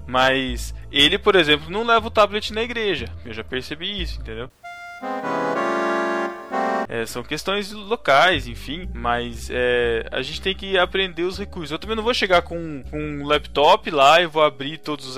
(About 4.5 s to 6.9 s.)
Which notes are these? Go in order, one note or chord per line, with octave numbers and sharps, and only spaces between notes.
F5
G#3 B3 C4
C3 E3 G#3 B3 C#4 B4
G3 A3 C#4 F4 G4 C#5
G3 A3 A#3 C4 F#4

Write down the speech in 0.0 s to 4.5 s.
mas ele, por exemplo, não leva o tablet na igreja. Eu já percebi isso, entendeu?